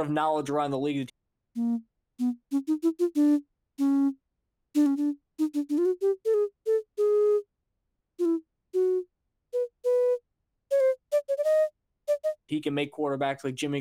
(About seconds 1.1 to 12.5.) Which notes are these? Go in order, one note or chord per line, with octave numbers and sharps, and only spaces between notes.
A#3
B3
C#4
D#4
E4
F4
D4
C#4
D4
C#4
D4
D#4
D4
D4
F4
F#4
G4
A4
G#4
A4
G#4
F4
E4
F#4
B4
B4
C#5
C5
D5
C#5
D5
D#5
D5
D#5